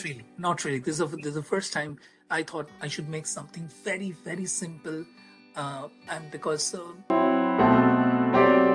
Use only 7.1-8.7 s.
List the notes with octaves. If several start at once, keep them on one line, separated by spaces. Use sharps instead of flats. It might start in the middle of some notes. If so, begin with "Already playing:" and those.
Already playing: F#3 C4 E4
B2 A3 C4 F#4 A4
F#3 C4 G4 D5